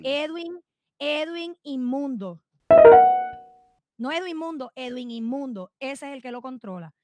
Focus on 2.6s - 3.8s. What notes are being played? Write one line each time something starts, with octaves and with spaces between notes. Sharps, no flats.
E5
D#5
A#4
F#5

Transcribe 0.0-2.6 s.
Edwin, Edwin Inmundo.